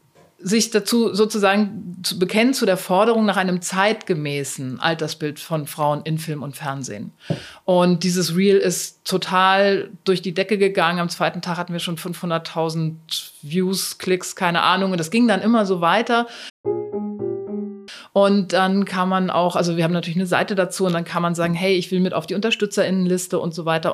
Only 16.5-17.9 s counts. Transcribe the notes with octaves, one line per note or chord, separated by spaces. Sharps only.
A#2 G#4
G#3 G#4
A#2 G4
G#3